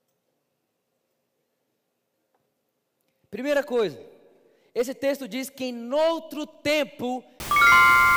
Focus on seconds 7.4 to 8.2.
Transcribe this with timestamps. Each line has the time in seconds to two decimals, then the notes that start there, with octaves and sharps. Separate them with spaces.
7.51 D6
7.56 C#7
7.61 F6
7.67 C7
7.72 C6